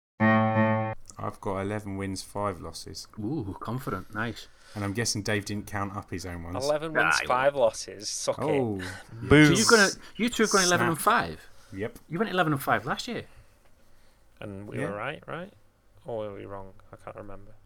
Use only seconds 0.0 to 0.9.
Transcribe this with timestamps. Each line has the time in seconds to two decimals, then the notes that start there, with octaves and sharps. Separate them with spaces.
0.20 A2
0.55 A2